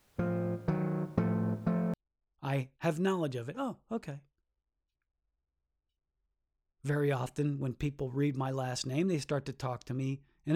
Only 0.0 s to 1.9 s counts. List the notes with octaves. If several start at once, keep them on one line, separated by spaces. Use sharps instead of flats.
A2 F3
D#3 F#3
A2 F3 A3
F3 A3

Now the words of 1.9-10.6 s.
I have knowledge of it. Oh, okay. Very often, when people read my last name, they start to talk to me in